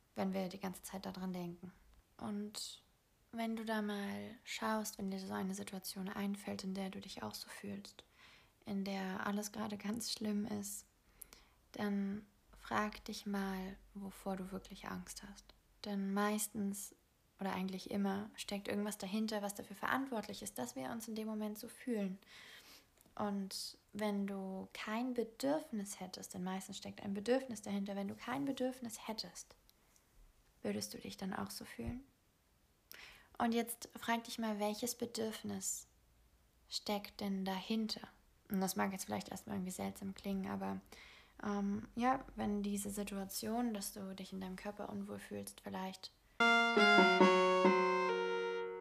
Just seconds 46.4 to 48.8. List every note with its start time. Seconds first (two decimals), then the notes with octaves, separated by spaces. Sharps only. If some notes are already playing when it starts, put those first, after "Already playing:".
Already playing: A#3 F5
46.76 G#3 F5
46.98 F#3
47.20 F#3 C#5
47.64 F#3 C5
48.09 A#4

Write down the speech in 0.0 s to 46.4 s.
wenn wir die ganze Zeit daran denken. Und wenn du da mal schaust, wenn dir so eine Situation einfällt, in der du dich auch so fühlst, in der alles gerade ganz schlimm ist, dann frag dich mal, wovor du wirklich Angst hast. Denn meistens oder eigentlich immer steckt irgendwas dahinter, was dafür verantwortlich ist, dass wir uns in dem Moment so fühlen. Und wenn du kein Bedürfnis hättest, denn meistens steckt ein Bedürfnis dahinter, wenn du kein Bedürfnis hättest, würdest du dich dann auch so fühlen? Und jetzt frag dich mal, welches Bedürfnis steckt denn dahinter? Und das mag jetzt vielleicht erstmal irgendwie seltsam klingen, aber ähm, ja, wenn diese Situation, dass du dich in deinem Körper unwohl fühlst, vielleicht